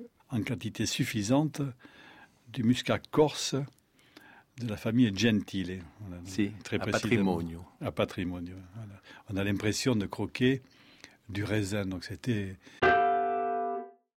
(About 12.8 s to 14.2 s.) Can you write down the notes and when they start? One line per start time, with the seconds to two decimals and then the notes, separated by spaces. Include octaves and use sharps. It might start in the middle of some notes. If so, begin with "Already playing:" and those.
12.83 B3 G4 A4 F5 G6